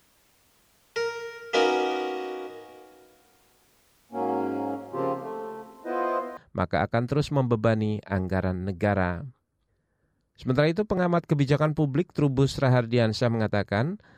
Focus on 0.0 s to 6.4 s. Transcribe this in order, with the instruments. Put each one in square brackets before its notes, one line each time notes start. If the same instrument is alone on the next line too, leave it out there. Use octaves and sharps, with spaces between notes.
[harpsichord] A#4
A#3 B3 C#4 D#4 F#4 A#4
[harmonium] G#2 F#3 A#3 C#4
C#3 F3 A#3 C4 F4 G4
A3
B3 E4 F4 B4 C5 D#5